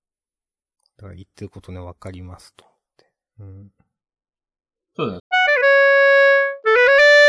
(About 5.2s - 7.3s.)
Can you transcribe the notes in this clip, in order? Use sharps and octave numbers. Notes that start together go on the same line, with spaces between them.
F#5
D5
B4
C#5
A4
B4
C#5
D5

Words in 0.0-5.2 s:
だから言ってることね、わかりますと。うん。そうだね。